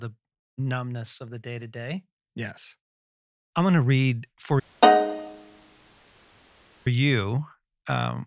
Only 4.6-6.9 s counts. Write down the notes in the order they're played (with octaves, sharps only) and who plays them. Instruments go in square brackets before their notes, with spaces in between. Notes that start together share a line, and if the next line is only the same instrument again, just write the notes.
[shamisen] G#3 D#4 F#5